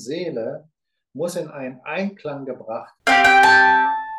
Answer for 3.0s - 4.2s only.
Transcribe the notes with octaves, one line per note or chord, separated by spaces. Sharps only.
C4 G4 F5
G5
A5